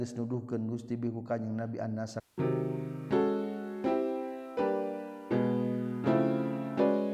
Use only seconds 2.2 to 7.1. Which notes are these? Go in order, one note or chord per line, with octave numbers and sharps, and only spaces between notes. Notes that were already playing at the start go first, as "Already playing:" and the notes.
C3 D#3 F#3
G#3 C#4 F#4 A4
C4 E4 G4
G3 A#3 D4 G4 B4
B2 G#3 B3
C#3 F3 A3 C4 E4
G#3 C#4 F#4 B4 D5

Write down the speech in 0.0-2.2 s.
geus nuduhkeun Gusti bihu kanjing Nabi annasa